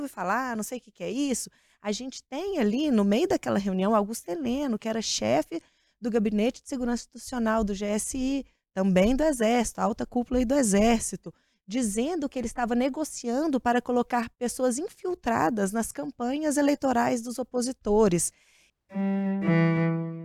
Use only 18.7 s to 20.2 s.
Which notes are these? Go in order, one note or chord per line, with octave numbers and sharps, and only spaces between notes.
G3
E3